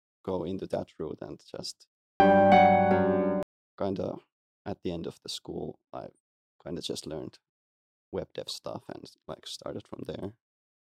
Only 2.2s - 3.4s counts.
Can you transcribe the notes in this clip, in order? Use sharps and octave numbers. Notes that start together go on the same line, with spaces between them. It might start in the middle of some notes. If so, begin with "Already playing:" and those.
Already playing: G2 F#3 G5
F#3 F#5
F#2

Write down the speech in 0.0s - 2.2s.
go into that route and just